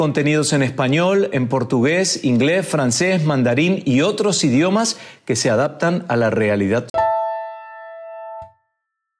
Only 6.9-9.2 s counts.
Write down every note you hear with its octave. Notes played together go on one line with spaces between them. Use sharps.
E5 A5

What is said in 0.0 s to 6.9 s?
contenidos en español, en portugués, inglés, francés, mandarín y otros idiomas que se adaptan a la realidad